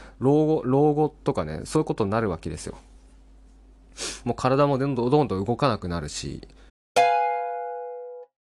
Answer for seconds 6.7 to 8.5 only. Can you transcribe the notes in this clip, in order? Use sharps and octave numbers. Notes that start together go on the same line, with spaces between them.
B4 F5 G#5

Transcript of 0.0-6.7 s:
老後、老後とかね、そういうことになるわけですよ。もう体もどんどんどんどん動かなくなるし、